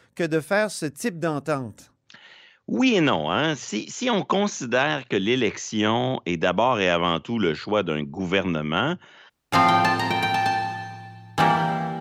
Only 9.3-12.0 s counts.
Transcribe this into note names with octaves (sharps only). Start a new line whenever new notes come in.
A2 F3 C4 F5
G5
A5
A#5
G5
G5
A5
A5
E3 G3 A#3 E4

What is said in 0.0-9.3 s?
que de faire ce type d'entente? Oui et non. Hein? Si, si on considère que l'élection est d'abord et avant tout le choix d'un gouvernement,